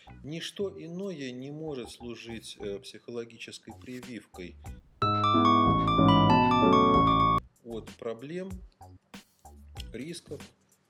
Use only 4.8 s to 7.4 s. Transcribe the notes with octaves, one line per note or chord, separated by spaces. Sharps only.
G#2 E6
D6
G#3 B3 E4
C#6
A1
D6
G#2 E3 G#3 C#4
B5
B2 A5
D6
F#3 A3 C#4
C#6
A1 C#6
D6
C#6